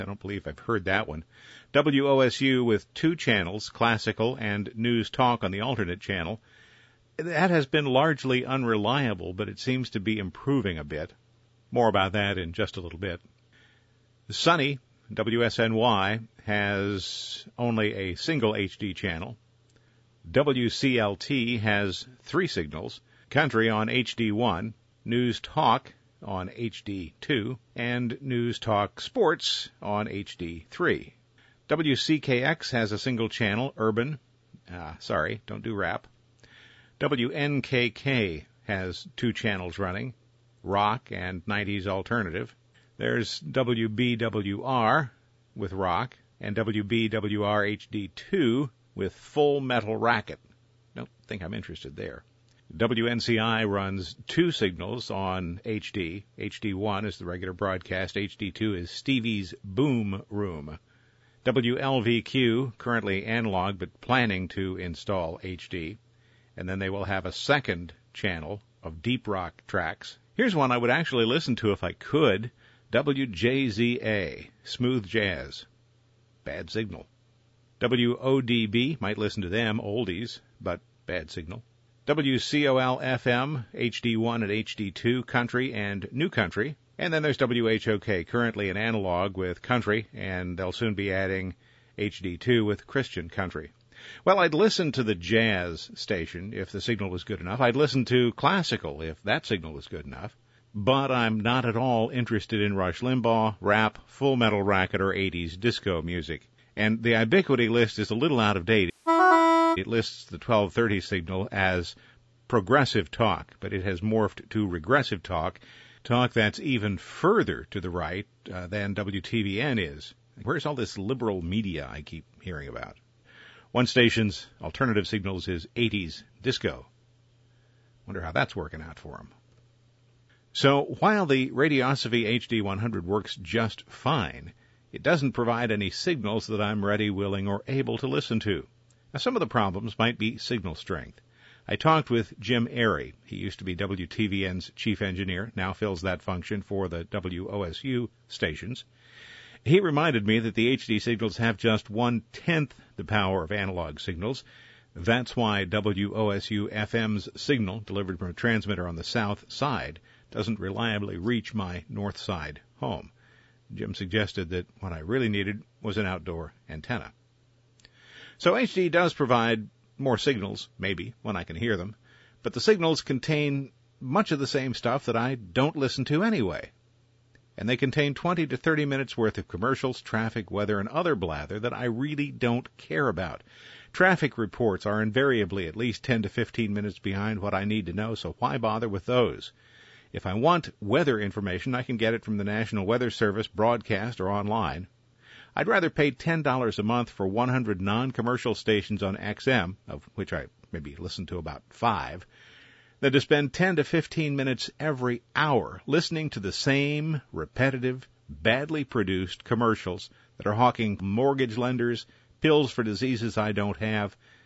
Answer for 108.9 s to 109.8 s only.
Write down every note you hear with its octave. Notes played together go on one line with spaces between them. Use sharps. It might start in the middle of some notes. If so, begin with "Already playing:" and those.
E4
F#4
E4